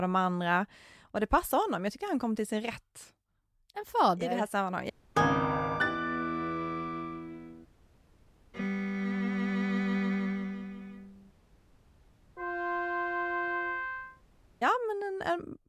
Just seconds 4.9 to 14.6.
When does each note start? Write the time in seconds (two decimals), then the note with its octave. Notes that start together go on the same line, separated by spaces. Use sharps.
5.16 G#1 C#2 C4 D#5 G#5 D6
5.80 E2 B3 E4 F#6 A6
8.55 G3 B3
12.38 F4 C5